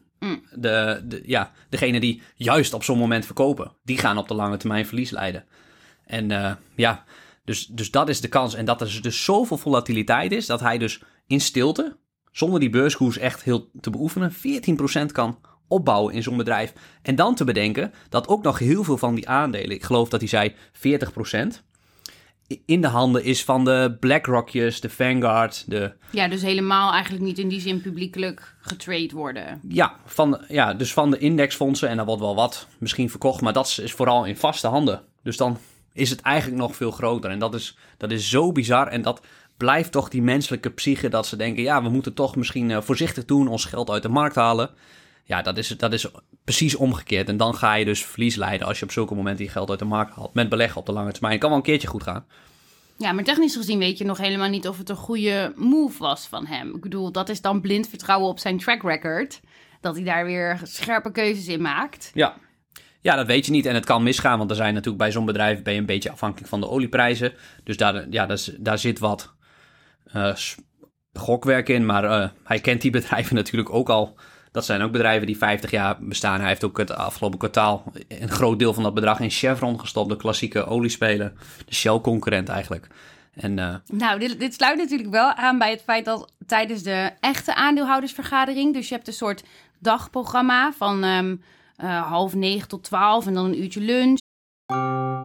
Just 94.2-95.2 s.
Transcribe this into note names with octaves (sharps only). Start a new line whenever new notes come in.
C3 G5 D6 F6